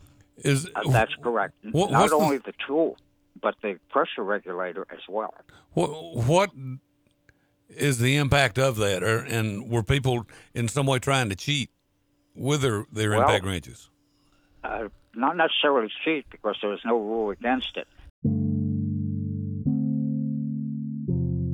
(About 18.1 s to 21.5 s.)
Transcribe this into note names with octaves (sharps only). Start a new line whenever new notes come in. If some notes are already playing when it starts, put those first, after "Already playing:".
G2 D3 A3
D3 A3 C4
E2 C3 F3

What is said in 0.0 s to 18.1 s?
Is Uh, that's correct. What- Not what's the- only the tool, but the pressure regulator as well. What what is the impact of that, or, and were people in some way trying to cheat with their their Well- impact wrenches? Uh, not necessarily cheap because there was no rule against it,